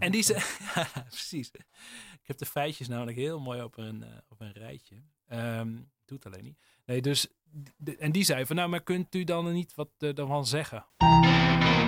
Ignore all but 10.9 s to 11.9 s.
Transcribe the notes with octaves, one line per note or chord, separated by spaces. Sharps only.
C2 E3 G5 A#5
B2 C4
B2 A#3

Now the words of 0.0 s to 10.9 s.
En die zei, ja, precies. Ik heb de feitjes namelijk heel mooi op een, eh, op een rijtje. Ehm doet alleen niet. Nee, dus, de- en die zei van, nou, maar kunt u dan niet wat eh, ervan zeggen?